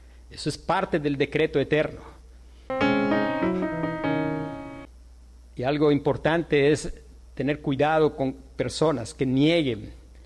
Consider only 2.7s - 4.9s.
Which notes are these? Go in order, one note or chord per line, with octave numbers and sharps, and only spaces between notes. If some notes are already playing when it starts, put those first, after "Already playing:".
Already playing: C4
G#3 C#4
D#4
F#3 E4
D#4
E3
D#4
D#3 C#4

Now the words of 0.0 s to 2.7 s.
Eso es parte del decreto eterno.